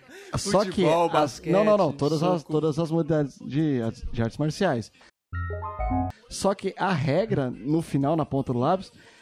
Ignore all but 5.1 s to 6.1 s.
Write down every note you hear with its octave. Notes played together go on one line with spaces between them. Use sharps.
F2 E6 F6 A#6
G#4 D#5
A5 C6 D#6
A1 D#5 E5 F#5 C#7
F#2 C4 F#5 G#5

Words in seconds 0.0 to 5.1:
Só que Futebol, as- basquete, não, não, não, todas as, todas as modalidades de, de artes marciais.